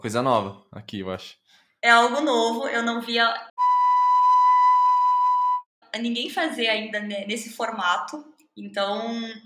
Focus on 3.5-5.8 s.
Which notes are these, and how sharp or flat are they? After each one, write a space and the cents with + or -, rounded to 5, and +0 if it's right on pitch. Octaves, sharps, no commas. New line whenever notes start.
B5 +10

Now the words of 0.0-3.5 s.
coisa nova aqui, eu acho. é algo novo, eu não via